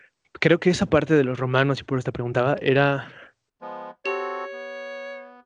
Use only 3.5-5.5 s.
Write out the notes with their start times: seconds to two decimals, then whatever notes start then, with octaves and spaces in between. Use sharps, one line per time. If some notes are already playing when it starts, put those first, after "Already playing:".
3.61 F3 G#3 B3
4.06 C4 F#4 G4 A4 C#5
4.52 B3